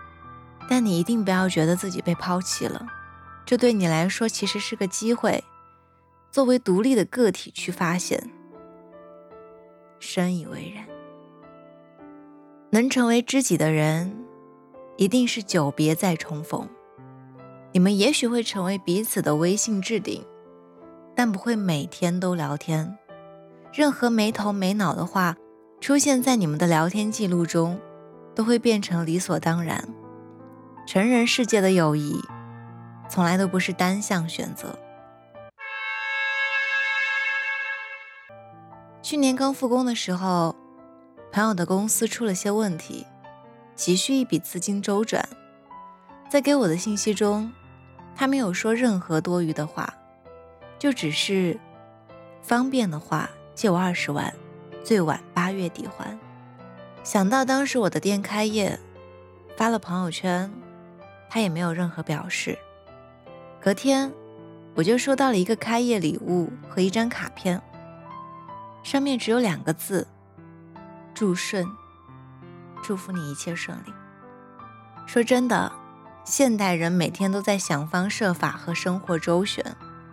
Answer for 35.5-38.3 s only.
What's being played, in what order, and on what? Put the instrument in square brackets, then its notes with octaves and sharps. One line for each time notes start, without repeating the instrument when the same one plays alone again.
[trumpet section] A4 C5 C#5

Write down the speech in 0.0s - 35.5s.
但你一定不要觉得自己被抛弃了，这对你来说其实是个机会，作为独立的个体去发现。深以为然。能成为知己的人，一定是久别再重逢。你们也许会成为彼此的微信置顶，但不会每天都聊天。任何没头没脑的话出现在你们的聊天记录中。都会变成理所当然。成人世界的友谊，从来都不是单向选择。